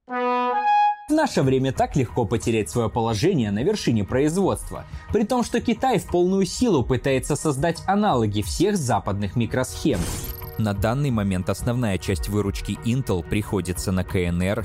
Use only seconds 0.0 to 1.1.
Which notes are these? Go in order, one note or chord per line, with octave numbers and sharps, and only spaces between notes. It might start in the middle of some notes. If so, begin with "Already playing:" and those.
B3
G#5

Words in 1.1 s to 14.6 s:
в наше время так легко потерять свое положение на вершине производства, при том, что Китай в полную силу пытается создать аналоги всех западных микросхем. На данный момент основная часть выручки Intel приходится на КНР,